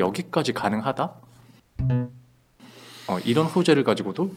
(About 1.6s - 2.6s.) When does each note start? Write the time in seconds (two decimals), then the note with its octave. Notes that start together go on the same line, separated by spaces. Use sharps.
1.79 C3
1.89 B2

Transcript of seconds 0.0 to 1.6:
여기까지 가능하다.